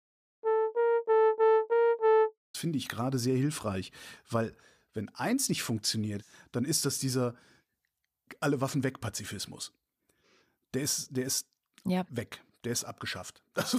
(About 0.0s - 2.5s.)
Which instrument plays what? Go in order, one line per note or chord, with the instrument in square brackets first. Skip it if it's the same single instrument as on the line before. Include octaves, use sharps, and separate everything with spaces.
[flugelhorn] A4
A#4
A4
A4
A#4
A4